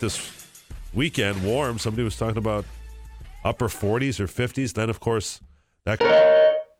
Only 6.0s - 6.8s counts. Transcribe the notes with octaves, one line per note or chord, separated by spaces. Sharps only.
A#4 C#5 D#5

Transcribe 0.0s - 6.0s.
this weekend, warm. Somebody was talking about upper 40s or 50s. Then, of course, that